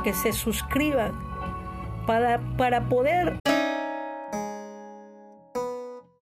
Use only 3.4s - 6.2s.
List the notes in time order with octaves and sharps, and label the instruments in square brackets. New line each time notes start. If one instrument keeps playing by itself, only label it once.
[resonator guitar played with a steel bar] C#4 D#4 [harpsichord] D5 E5
[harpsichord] G#3
B3